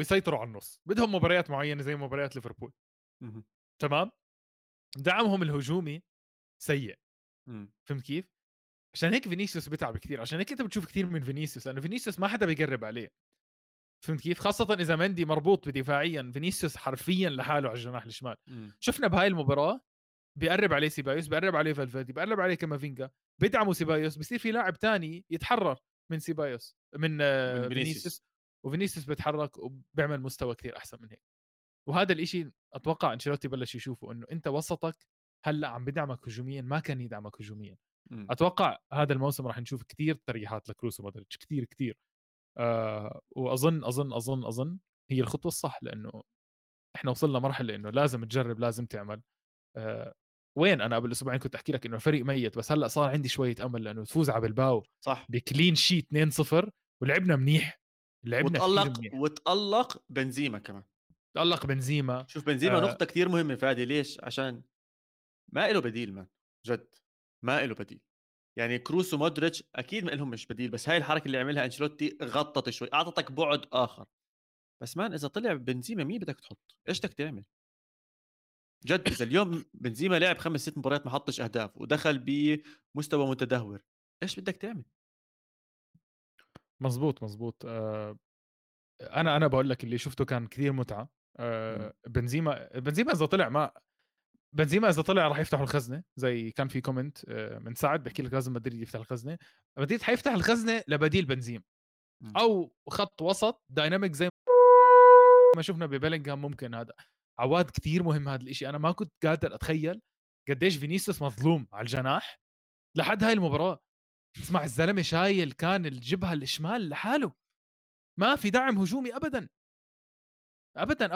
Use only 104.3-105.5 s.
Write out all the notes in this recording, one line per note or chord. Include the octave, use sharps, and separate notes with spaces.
B4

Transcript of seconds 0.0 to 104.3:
ويسيطروا على النص. بدهم مباريات معينة زي مباريات ليفربول. تمام؟ دعمهم الهجومي سيء. مم. فهمت كيف؟ عشان هيك فينيسيوس بتعب كثير عشان هيك انت بتشوف كثير من فينيسيوس لأنه فينيسيوس ما حدا بيقرب عليه فهمت كيف؟ خاصة إذا مندي مربوط بدفاعيا فينيسيوس حرفيا لحاله على الجناح الشمال، مم. شفنا بهاي المباراة بيقرب عليه سيبايوس، بيقرب عليه فالفيردي، بيقرب عليه كامافينجا، بيدعموا سيبايوس، بصير في لاعب تاني يتحرر من سيبايوس من, آه، من فينيسيوس فينيسيوس. وفينيسيوس بيتحرك وبيعمل مستوى كثير أحسن من هيك. وهذا الإشي أتوقع أنشيلوتي بلش يشوفه إنه أنت وسطك هلأ عم بدعمك هجوميا ما كان يدعمك هجوميا. أتوقع هذا الموسم راح نشوف كثير تريحات لكروس ومودريتش كثير كثير آه وأظن أظن أظن أظن هي الخطوة الصح لأنه إحنا وصلنا مرحلة إنه لازم تجرب لازم تعمل. آه وين؟ أنا قبل أسبوعين كنت أحكي لك إنه الفريق ميت بس هلأ صار عندي شوية أمل لأنه تفوز على بالباو صح. بكلين شيت 2-0 ولعبنا منيح. لعبنا وتألق منيح. وتألق بنزيما كمان. تألق بنزيما. شوف بنزيما آه. نقطة كثير مهمة فادي ليش؟ عشان ما له بديل مان جد. ما له بديل. يعني كروس ومودريتش أكيد ما لهم مش بديل بس هاي الحركة اللي عملها أنشيلوتي غطت شوي أعطتك بعد آخر. بس مان إذا طلع بنزيما مين بدك تحط؟ إيش بدك تعمل؟ جد إذا اليوم بنزيما لعب خمس ست مباريات ما حطش أهداف ودخل بمستوى متدهور إيش بدك تعمل؟ مزبوط مزبوط. آه أنا أنا بقول لك اللي شفته كان كثير متعة. آه بنزيما بنزيما إذا طلع ما بنزيما إذا طلع راح يفتحوا الخزنة زي كان في comment آه من سعد بحكي لك لازم مدريد يفتح الخزنة. مدريد حيفتح الخزنة لبديل بنزيما. أو خط وسط dynamic زي